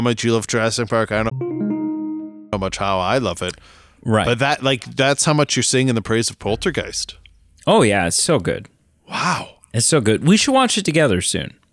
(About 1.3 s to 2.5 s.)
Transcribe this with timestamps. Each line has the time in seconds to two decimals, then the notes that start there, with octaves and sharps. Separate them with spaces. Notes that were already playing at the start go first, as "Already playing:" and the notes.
1.31 C3
1.41 F4
1.51 D#4
1.61 G#3
1.70 D#4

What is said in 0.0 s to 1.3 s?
much you love Jurassic Park. I know